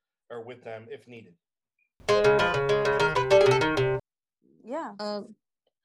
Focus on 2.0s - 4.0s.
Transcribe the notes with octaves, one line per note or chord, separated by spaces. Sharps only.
G#3 C5
C#3
F3 B4
C#3
G#3
C#3
D#3 A#4
C3 B4
G3 A4
G#4
C3
A4
D#3
C3